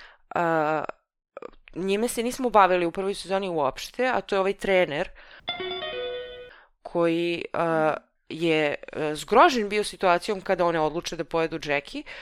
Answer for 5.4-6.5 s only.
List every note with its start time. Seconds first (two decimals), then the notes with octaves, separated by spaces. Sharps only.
5.49 F5
5.60 F#4
5.71 F5
5.82 D#5
5.93 B4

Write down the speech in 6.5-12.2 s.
koji uh, je zgrožen bio situacijom kada one odluče da pojedu Jackie